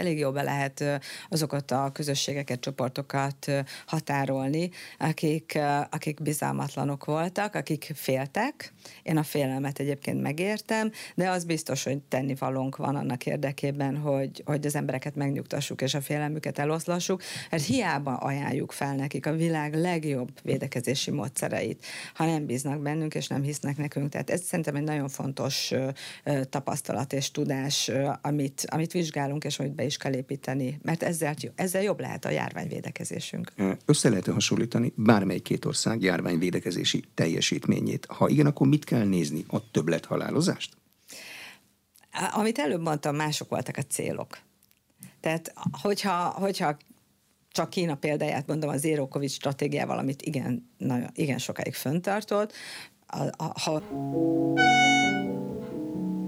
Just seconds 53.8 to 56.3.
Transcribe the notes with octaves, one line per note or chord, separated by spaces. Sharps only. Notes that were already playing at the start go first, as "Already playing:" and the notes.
Already playing: G#3
C#3
E3
C#3
A#3 F#5
C#4
G3
B2
A3
D#3
F#3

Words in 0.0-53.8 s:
elég jól be lehet azokat a közösségeket, csoportokat határolni, akik, akik bizalmatlanok voltak, akik féltek. Én a félelmet egyébként megértem, de az biztos, hogy tennivalónk van annak érdekében, hogy, hogy az embereket megnyugtassuk és a félelmüket eloszlassuk, mert hiába ajánljuk fel nekik a világ legjobb védekezési módszereit, ha nem bíznak bennünk és nem hisznek nekünk. Tehát ez szerintem egy nagyon fontos tapasztalat és tudás, amit, amit vizsgálunk és amit be is kell építeni, mert ezzel, ezzel jobb lehet a járványvédekezésünk. Össze lehet hasonlítani bármely két ország járványvédekezési teljesítményét? Ha igen, akkor mit kell nézni? A többlet halálozást? Amit előbb mondtam, mások voltak a célok. Tehát, hogyha, hogyha csak Kína példáját mondom, az Covid stratégiával, amit igen, nagyon, igen sokáig föntartott, ha,